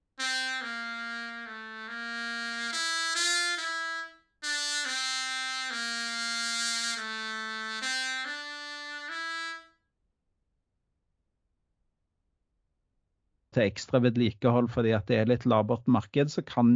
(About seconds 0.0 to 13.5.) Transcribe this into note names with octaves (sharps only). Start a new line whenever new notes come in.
C4
A#3
A3
A#3
E4
F4
E4
D4
C4
A#3
A3
C4
D4
E4